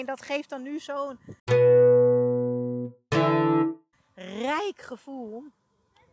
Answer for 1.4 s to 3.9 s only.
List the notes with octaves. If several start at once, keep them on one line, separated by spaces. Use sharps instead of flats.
B2 B3
D3 E3 E4